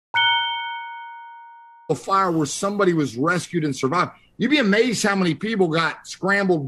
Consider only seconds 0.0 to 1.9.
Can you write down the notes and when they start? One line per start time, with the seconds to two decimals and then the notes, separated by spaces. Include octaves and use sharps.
0.14 A#5 F#6 C#7 G7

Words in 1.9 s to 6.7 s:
a fire where somebody was rescued and survived. You'd be amazed how many people got scrambled